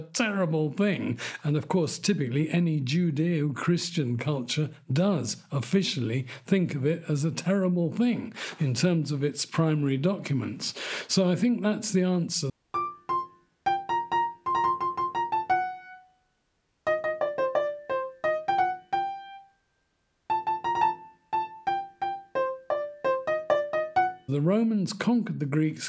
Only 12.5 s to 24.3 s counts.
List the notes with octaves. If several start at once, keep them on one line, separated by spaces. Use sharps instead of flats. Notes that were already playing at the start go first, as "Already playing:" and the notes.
D6
C6
G5
A#5
A#5
C6
A#5
C6
C6
C6
A#5
A5
F#5
D#5
D#5
D5
C5
D5
C5
D#5
G5
F#5
G5
A5
A5
A#5
A#5
A5
A5
G5
G5
C5
D5
C5
D#5
D5
D#5
F#5